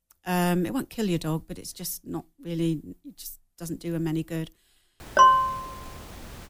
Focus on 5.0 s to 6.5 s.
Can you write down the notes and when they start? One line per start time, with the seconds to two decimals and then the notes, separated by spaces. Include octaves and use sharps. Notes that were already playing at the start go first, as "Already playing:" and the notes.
5.17 C#5 C6